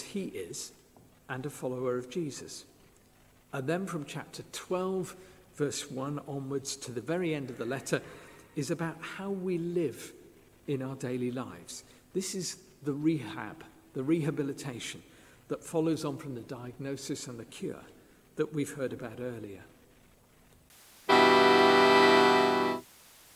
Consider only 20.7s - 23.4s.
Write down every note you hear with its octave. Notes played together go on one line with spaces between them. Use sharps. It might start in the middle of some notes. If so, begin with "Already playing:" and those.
G2 B2 E3 E4 F#4 G4